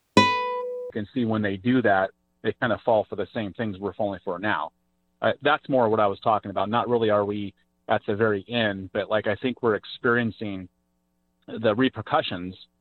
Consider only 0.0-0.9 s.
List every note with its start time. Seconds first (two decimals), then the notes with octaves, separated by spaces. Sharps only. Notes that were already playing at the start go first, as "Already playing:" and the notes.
0.17 B4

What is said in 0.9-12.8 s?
can see when they do that, they kind of fall for the same things we're falling for now. Uh, that's more what I was talking about. Not really are we at the very end, but like I think we're experiencing the repercussions